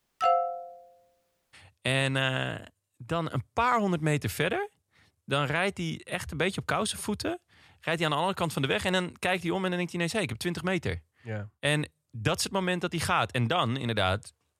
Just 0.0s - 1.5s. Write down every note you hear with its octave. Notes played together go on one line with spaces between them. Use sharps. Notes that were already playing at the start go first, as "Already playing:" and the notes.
C5 F5 F#5 E6